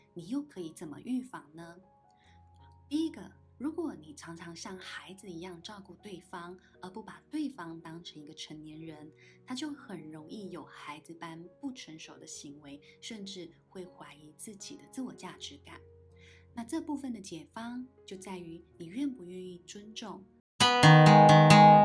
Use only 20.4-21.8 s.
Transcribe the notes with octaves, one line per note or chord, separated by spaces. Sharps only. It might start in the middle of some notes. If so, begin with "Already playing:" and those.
B3 B5
D#3
G#3
D#3
G#3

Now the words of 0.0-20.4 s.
你又可以怎么预防呢？第一个，如果你常常像孩子一样照顾对方，而不把对方当成一个成年人，他就很容易有孩子般不成熟的行为，甚至会怀疑自己的自我价值感。那这部分的解方就在于你愿不愿意尊重，